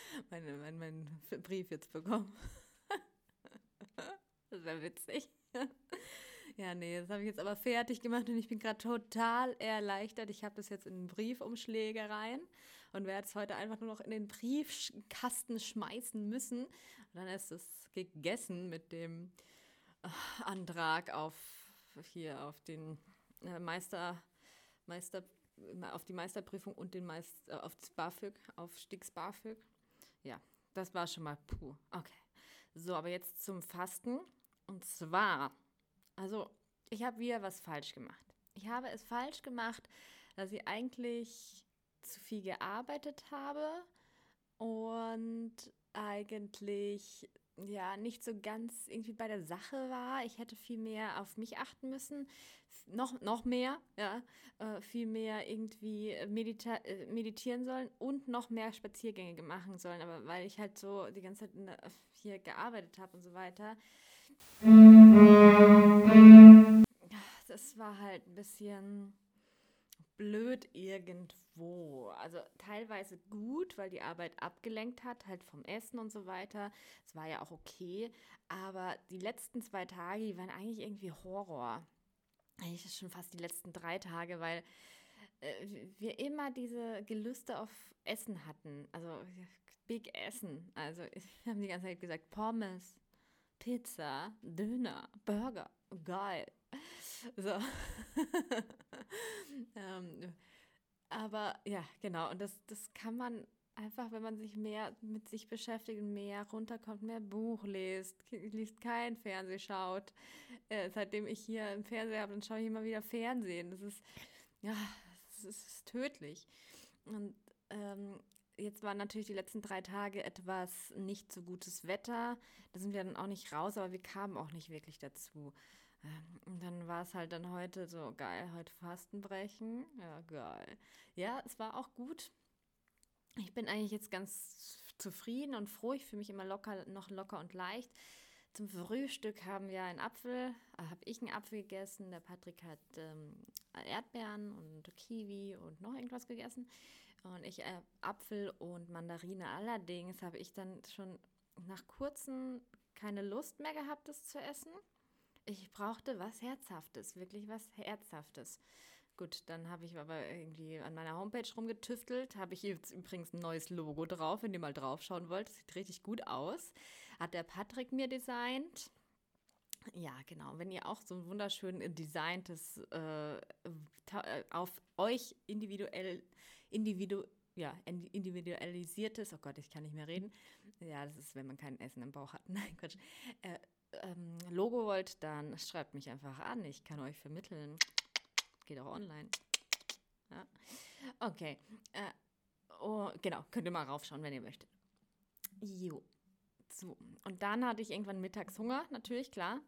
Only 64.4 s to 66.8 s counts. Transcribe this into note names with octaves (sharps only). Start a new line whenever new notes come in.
A3
G#3
A3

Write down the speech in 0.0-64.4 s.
mein, mein, mein Brief jetzt bekommen. das wäre witzig. Ja, nee, das habe ich jetzt aber fertig gemacht und ich bin gerade total erleichtert. Ich habe das jetzt in Briefumschläge rein und werde es heute einfach nur noch in den Briefkasten schmeißen müssen. Und dann ist es gegessen mit dem äh, Antrag auf hier auf den äh, Meister, Meister, auf die Meisterprüfung und den Meister, äh, auf BAföG, auf Stix BAföG. Ja, das war schon mal puh. Okay. So, aber jetzt zum Fasten. Und zwar also, ich habe wieder was falsch gemacht. Ich habe es falsch gemacht, dass ich eigentlich zu viel gearbeitet habe und eigentlich ja nicht so ganz irgendwie bei der Sache war. Ich hätte viel mehr auf mich achten müssen, noch, noch mehr, ja, äh, viel mehr irgendwie medita äh, meditieren sollen und noch mehr Spaziergänge machen sollen. Aber weil ich halt so die ganze Zeit hier gearbeitet habe und so weiter,